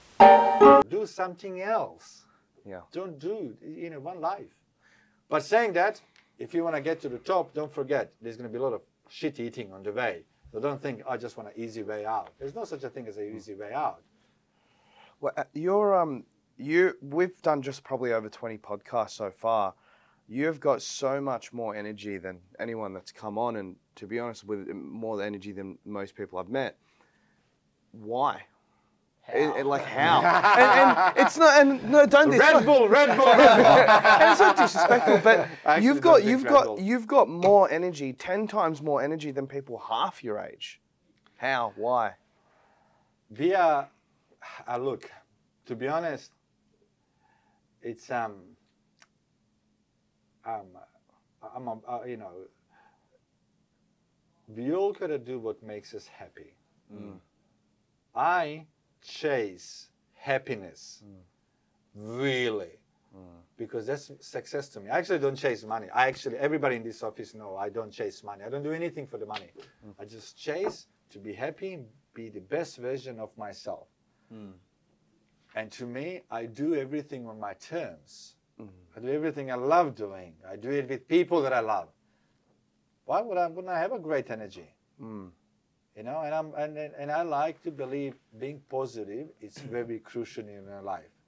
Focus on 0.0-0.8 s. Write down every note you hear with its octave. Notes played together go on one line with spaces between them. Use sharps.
A#4 D5 G5 A#5
C#4 E4 G#4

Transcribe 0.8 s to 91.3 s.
Do something else. Yeah. Don't do, you know, one life. But saying that, if you want to get to the top, don't forget there's going to be a lot of shit eating on the way. So don't think, I just want an easy way out. There's no such a thing as an easy way out. Well, uh, you're um you we've done just probably over 20 podcasts so far. You've got so much more energy than anyone that's come on, and to be honest, with more energy than most people I've met. Why? It- it- like how? and, and it's not. And no, don't. it's Red not- Bull, Red Bull, Red Bull. and it's not disrespectful, but you've got you've got Bull. you've got more energy, ten times more energy than people half your age. How? Why? we are uh, look to be honest it's um um I'm a, uh, you know we all gotta do what makes us happy I chase happiness really because that's success to me. I actually don't chase money. I actually, everybody in this office know I don't chase money. I don't do anything for the money. I just chase to be happy be the best version of myself. And to me, I do everything on my terms. Mm. I do everything I love doing. I do it with people that I love. Why would I, wouldn't I have a great energy? Mm. You know, and I'm and, and, I like to believe being positive is mm. very crucial in your life.